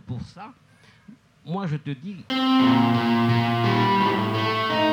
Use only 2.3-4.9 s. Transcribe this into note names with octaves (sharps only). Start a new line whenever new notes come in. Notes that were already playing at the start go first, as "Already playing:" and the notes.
Already playing: C4
A#2
A#2
A#2
G3
A2
A3
D#4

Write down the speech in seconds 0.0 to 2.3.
pour ça, moi je te dis,